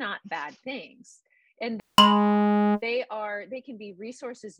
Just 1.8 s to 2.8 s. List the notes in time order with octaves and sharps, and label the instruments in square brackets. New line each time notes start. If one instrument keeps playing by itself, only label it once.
[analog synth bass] G#3 [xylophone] B5 C6 F#7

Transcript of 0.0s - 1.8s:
not bad things. And